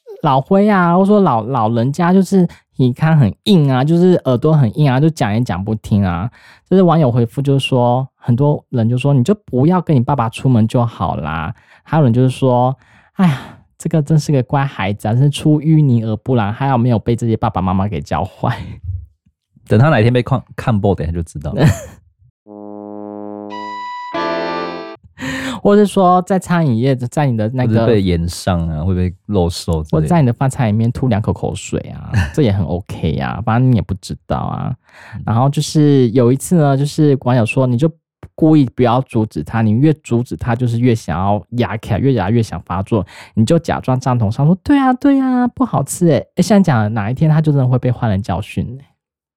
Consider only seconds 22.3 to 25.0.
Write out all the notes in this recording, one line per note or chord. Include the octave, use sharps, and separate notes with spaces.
G#2
B5
F2 A3 D4 E4 G4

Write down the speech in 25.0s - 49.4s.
或者说，在餐饮业，在你的那个被炎上啊，会被漏收，或者在你的饭菜里面吐两口口水啊， 这也很 OK 啊，反正你也不知道啊。然后就是有一次呢，就是网友说，你就故意不要阻止他，你越阻止他，就是越想要压起来，越压越想发作，你就假装赞同上说，对啊，对啊，不好吃诶诶，现在讲哪一天他就真的会被坏人教训呢？